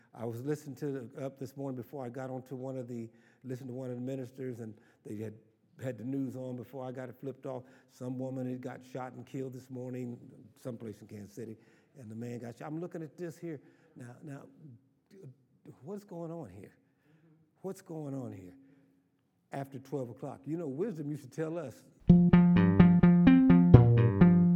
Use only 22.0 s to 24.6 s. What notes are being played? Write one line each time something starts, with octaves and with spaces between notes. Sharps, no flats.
F3
F3
G2
F3
F3
C4
F3
A#2
G2
F3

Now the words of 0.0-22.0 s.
I was listening to up this morning before I got onto one of the, listened to one of the ministers, and they had had the news on before I got it flipped off. Some woman had got shot and killed this morning, someplace in Kansas City, and the man got shot. I'm looking at this here. Now, now, what's going on here? What's going on here? After 12 o'clock. You know, wisdom used to tell us,